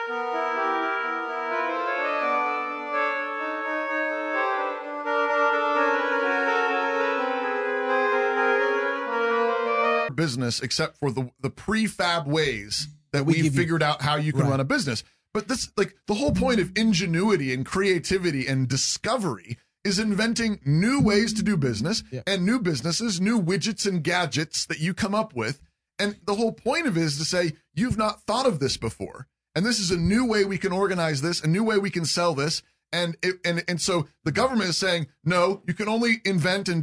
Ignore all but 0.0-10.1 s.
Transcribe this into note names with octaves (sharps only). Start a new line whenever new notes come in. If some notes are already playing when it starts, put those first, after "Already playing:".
Already playing: A#4
B3
E4
G4
E4
B3
E4
F4 B4
C5
A4
C#5
D4
D#5
B3 D5
A4
D4
A4 C#5
A4
D#4
D#4
D#4
A4
G4 C5
B4
D4
D4
D4 A#4
D4 A#4
D4 A4
C#4 A#4
B4
C#4
A#4
F#4
A#4
A4 A#4
A4
C#4
A#4
A4
B4
C4
G#4
C4
G#4 C5
C4 A#4
G#4 A#4
C#4 A#4
B4
C#4
B4
A#3
A#4
A#3 B4
C5
A#3
D5
A#3
D#5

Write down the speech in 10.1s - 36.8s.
business except for the the prefab ways that We we have you- figured out how you can Right. run a business. But this like the whole point of ingenuity and creativity and discovery is inventing new ways to do business Yeah. and new businesses, new widgets and gadgets that you come up with. And the whole point of it is to say, you've not thought of this before. And this is a new way we can organize this, a new way we can sell this. And it, and, and so the government is saying, no, you can only invent and